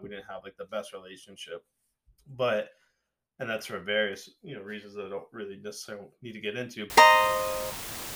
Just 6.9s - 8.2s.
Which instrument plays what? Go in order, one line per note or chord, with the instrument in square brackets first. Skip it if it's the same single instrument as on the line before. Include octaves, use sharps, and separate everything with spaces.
[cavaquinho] C5 D#5 A#5